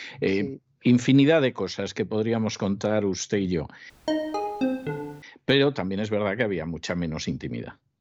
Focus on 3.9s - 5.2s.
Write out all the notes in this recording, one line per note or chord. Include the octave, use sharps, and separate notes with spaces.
D#4
G#4
C4
D3